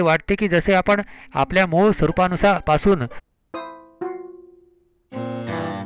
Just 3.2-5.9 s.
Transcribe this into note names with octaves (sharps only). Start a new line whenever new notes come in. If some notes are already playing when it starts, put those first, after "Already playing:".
E4 C5 D#6
F4 F#4
A#2 C4
G2 E3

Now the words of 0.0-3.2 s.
वाटते की जसे आपण आपल्या मूळ स्वरूपानुसारपासून